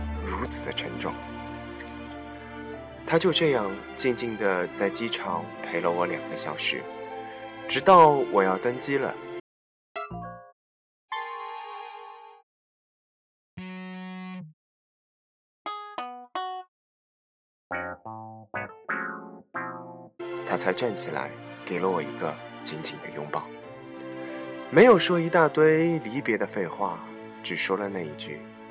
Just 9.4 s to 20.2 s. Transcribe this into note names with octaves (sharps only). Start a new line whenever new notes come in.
G#4 E5 F5 E6
A#1 F5 B5
C5 D5 C#6
G#4 A#4 G5 A5 C6 C#6 A6 C7
F#3
G#4
B3
F#4
F2 C#4 D#4 F#4 D5
A2
B1 G#2 B3 B4 C#5 A5
A4
F3 G#3 A3 C4 C#4 F#4
B2 F3 C4 E4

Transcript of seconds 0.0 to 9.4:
如此的沉重？他就这样静静的在机场陪了我两个小时，直到我要登机了，